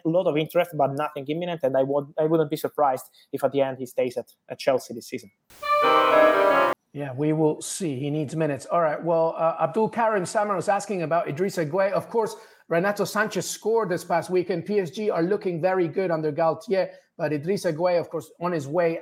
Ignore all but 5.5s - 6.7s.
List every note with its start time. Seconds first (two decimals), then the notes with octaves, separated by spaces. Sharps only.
5.63 D5
5.83 C3 D#3 C4 G4 A#4 B4
6.10 G3 D4 D#4 G#4 D#5 E5
6.33 G3
6.50 C3 F3 C#4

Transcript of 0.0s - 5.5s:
A lot of interest, but nothing imminent. And I would I wouldn't be surprised if at the end he stays at, at Chelsea this season.